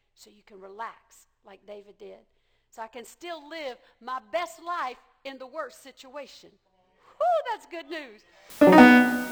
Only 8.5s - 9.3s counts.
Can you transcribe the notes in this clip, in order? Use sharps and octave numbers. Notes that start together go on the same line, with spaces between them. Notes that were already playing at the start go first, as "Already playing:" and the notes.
D4
F#3
D#4
B3